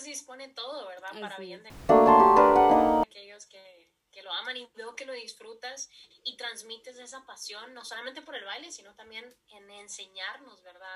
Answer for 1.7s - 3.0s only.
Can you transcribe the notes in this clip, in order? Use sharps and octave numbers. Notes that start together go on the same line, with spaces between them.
A3 A#3 D4 F#4
C#5 A5 C6
G4
D4 A#4 B4 A5
F#5
A#3 D#4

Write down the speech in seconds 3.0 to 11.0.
aquellos que, que lo aman y veo que lo disfrutas y transmites esa pasión, no solamente por el baile, sino también en enseñarnos, ¿verdad?